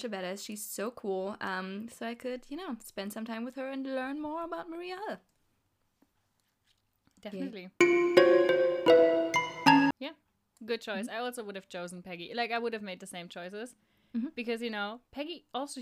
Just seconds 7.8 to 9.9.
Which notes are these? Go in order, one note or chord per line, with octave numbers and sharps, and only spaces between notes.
F4 C#7 D7
F4 F#4 C5 C#5 G#6
C5
E4 B4 E5
B5 C7
C#4 A5 A#5 G#6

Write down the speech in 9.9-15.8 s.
Yeah. Good choice. Mm-hmm. I also would have chosen Peggy. Like I would have made the same choices. Mm-hmm. Because, you know, Peggy also